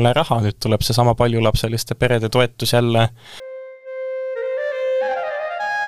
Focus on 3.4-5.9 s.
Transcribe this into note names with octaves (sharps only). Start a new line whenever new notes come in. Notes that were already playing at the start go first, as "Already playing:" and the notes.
Already playing: C5
C5
A#4
C5
D5
C5
G#5
G5
F5
D#5
D5
D#5
F5
G#5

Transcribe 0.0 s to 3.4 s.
ole raha, nüüd tuleb seesama paljulapseliste perede toetus jälle,